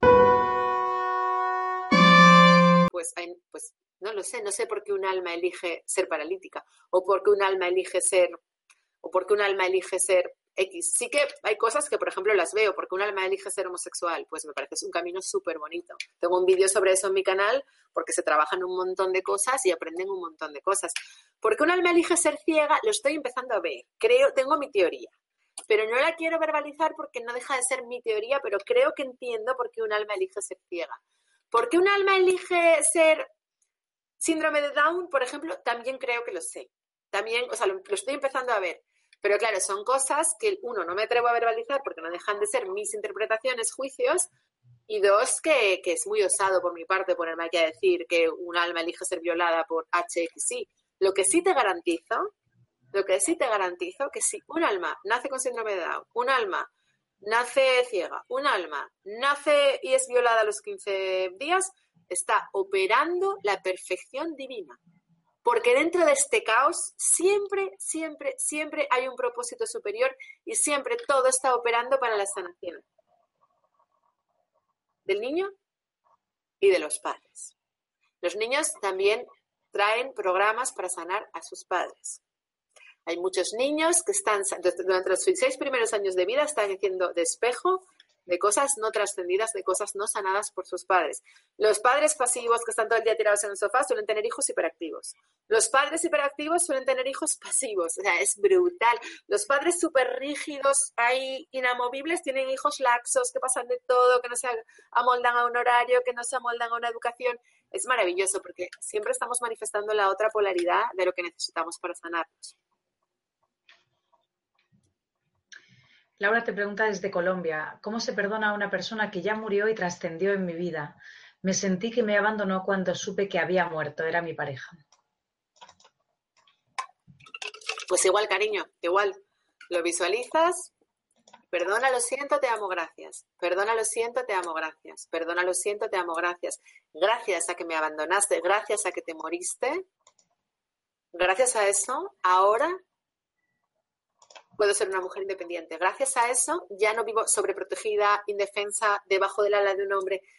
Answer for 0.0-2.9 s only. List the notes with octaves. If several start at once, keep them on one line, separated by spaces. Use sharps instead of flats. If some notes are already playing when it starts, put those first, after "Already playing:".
F#4 B4
F3 C5 D5 D6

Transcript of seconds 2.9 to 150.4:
Pues, hay, pues no lo sé, no sé por qué un alma elige ser paralítica o por qué un alma elige ser o por qué un alma elige ser X. Sí que hay cosas que, por ejemplo, las veo, porque un alma elige ser homosexual, pues me parece un camino súper bonito. Tengo un vídeo sobre eso en mi canal porque se trabajan un montón de cosas y aprenden un montón de cosas. Porque un alma elige ser ciega, lo estoy empezando a ver. Creo, tengo mi teoría. Pero no la quiero verbalizar porque no deja de ser mi teoría, pero creo que entiendo por qué un alma elige ser ciega. ¿Por qué un alma elige ser Síndrome de Down, por ejemplo, también creo que lo sé. También, o sea, lo, estoy empezando a ver. Pero claro, son cosas que, uno, no me atrevo a verbalizar porque no dejan de ser mis interpretaciones, juicios, y dos, que, que es muy osado por mi parte ponerme aquí a decir que un alma elige ser violada por HXI. Lo que sí te garantizo, lo que sí te garantizo, que si un alma nace con síndrome de Down, un alma nace ciega, un alma nace y es violada a los 15 días, está operando la perfección divina. Porque dentro de este caos siempre, siempre, siempre hay un propósito superior y siempre todo está operando para la sanación. del niño y de los padres. Los niños también traen programas para sanar a sus padres. Hay muchos niños que están, durante los seis primeros años de vida, están haciendo de espejo de cosas no trascendidas, de cosas no sanadas por sus padres. Los padres pasivos que están todo el día tirados en el sofá suelen tener hijos hiperactivos. Los padres hiperactivos suelen tener hijos pasivos. O sea, es brutal. Los padres súper rígidos, hay inamovibles, tienen hijos laxos que pasan de todo, que no se amoldan a un horario, que no se amoldan a una educación. Es maravilloso porque siempre estamos manifestando la otra polaridad de lo que necesitamos para sanarnos. Laura te pregunta desde Colombia, ¿cómo se perdona a una persona que ya murió y trascendió en mi vida? Me sentí que me abandonó cuando supe que había muerto, era mi pareja. Pues igual, cariño, igual. Lo visualizas, perdona, lo siento, te amo, gracias. Perdona, lo siento, te amo, gracias. Perdona, lo siento, te amo, gracias. Gracias a que me abandonaste, gracias a que te moriste. Gracias a eso, ahora puedo ser una mujer independiente. Gracias a eso ya no vivo sobreprotegida, indefensa, debajo del ala de un hombre.